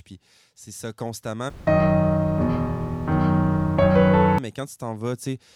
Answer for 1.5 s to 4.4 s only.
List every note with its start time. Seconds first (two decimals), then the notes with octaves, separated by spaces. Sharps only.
1.67 F#2 D#3 D#5
2.38 E2 B2
3.07 F#2 D#3
3.78 F#2 D#3 C#5
3.95 B4
4.14 A4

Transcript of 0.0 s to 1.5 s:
Puis c'est ça constamment.